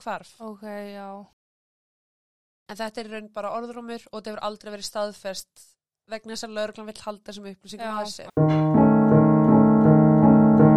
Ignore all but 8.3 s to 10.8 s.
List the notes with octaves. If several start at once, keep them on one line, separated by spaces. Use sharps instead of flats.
D#3
A3 C#4
D#3
A3 C#4
D#3
A3 C#4
D#3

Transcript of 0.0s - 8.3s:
hvarf. Ok, já. En þetta er raun bara orðrúmur og þetta hefur aldrei verið staðfest vegna þess að lauruglan vill halda þessum upplýsingum að Já, sér.